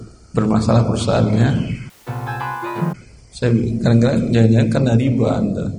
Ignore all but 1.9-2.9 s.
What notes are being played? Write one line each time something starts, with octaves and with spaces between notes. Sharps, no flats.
C2 A#2 B3 A4
G#5 A5 E6 G6 G#6
G#5 A5 B5 C6 D6 F#6
F4 G#4 D5 D#5 B5
D#3 F3 F#3 G#3 A3 C4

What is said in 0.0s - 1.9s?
bermasalah perusahaannya